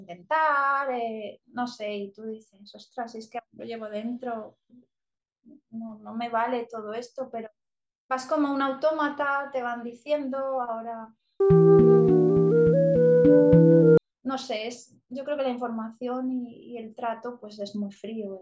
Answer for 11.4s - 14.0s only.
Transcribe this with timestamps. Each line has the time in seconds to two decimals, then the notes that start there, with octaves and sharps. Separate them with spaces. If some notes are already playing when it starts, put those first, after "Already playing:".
Already playing: G4
11.50 E3
11.79 A#3
12.08 D4 F#4
12.30 G4
12.36 E3
12.51 A#4
12.67 E3
12.73 C#5
12.95 A#3 B4
13.25 D4
13.53 E3
13.82 A#4